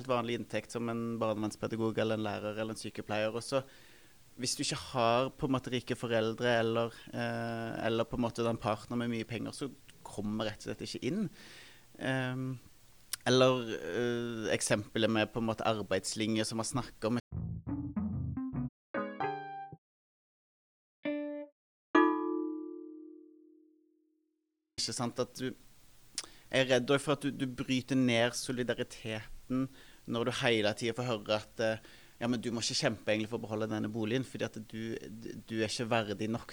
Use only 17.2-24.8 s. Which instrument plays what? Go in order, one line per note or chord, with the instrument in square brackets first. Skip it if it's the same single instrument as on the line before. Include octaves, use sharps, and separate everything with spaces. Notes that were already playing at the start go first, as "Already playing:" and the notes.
[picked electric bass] E1 A1
F1 A#1 C#4 D4
F2 F#3 G#3 A3
E2 G#2 C3
C4
B1 C#3 F3 B3
[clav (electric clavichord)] G#3 B3 D#4 [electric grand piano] C#5
[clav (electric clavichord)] D3 G4 G#4 [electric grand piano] G5
[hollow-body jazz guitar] D4
[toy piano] D#4 F4 A4 D6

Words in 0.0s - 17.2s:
helt vanlig inntekt som en barnevernspedagog eller en lærer eller en sykepleier, og så hvis du ikke har på en måte rike foreldre eller, eh, eller på en måte en partner med mye penger, så kommer rett og slett ikke inn. Um, eller uh, eksempelet med på en måte arbeidslinje som vi snakker om.